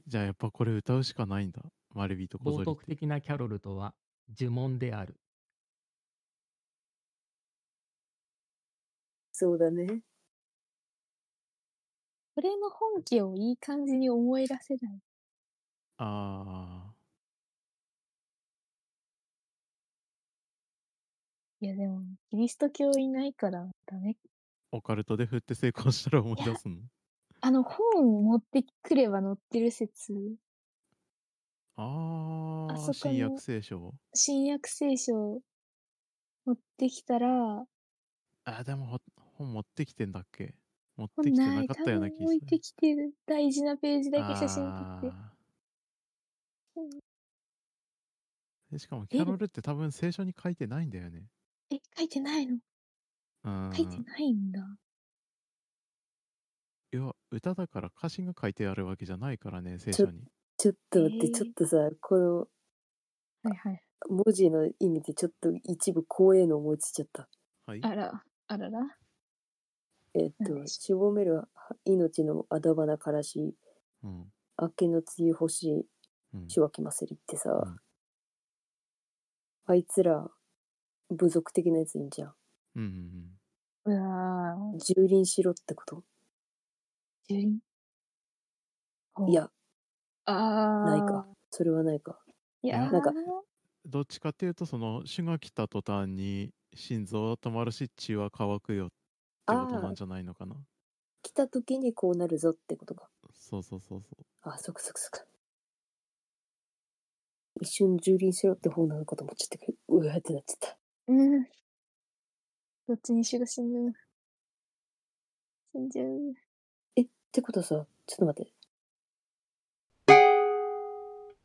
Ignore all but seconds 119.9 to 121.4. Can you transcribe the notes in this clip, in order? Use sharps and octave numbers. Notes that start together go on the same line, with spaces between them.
G#4 F#5 G5